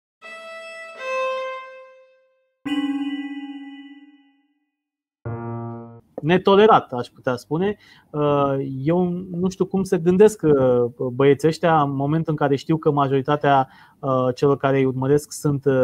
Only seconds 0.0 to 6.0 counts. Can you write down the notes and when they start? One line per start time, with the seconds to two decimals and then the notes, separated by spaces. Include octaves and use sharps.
0.23 E5
0.97 C5
2.66 C#4 D4 B6 D#7 F7 F#7
5.25 A#2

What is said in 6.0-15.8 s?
netolerat, aș putea spune. Uh, eu nu știu cum se gândesc băieții ăștia în momentul în care știu că majoritatea celor care îi urmăresc sunt,